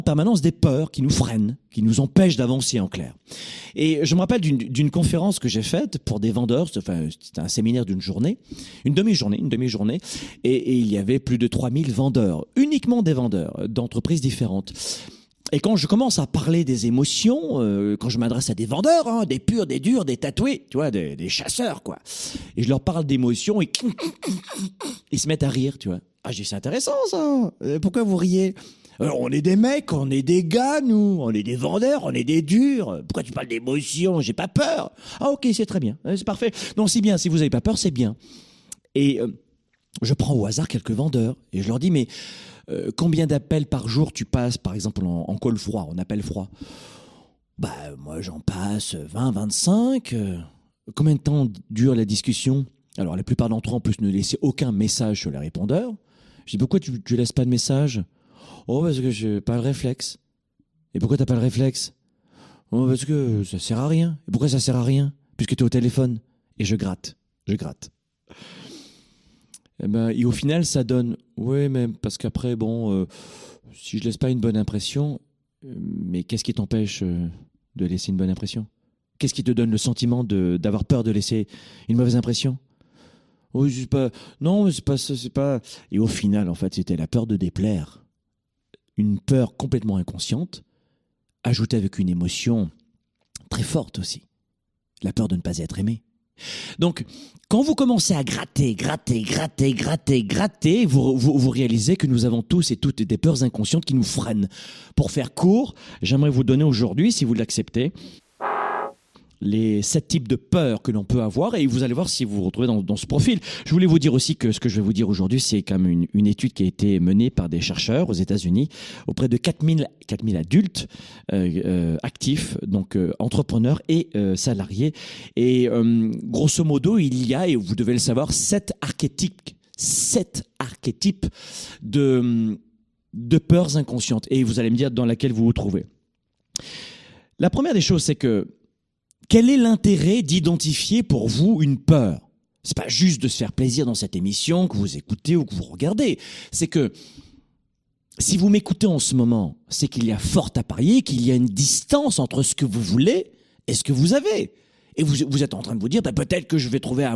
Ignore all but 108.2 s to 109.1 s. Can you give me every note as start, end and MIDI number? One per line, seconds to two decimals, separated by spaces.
108.41 108.85 35
108.41 108.85 41
108.41 108.85 45
108.41 108.85 54
108.41 108.85 67
108.41 108.85 68